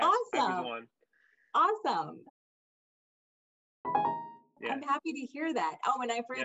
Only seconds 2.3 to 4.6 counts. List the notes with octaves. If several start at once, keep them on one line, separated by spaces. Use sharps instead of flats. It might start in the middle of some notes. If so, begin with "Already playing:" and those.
B5
G#5
A#5